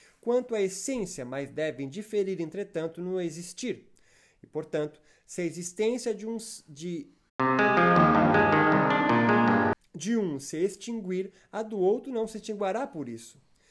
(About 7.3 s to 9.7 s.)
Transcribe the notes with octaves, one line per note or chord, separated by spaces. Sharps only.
C3
G#3
F3
D#2
G2
G#3
D#3
C2
D4
A#2
G#3
G2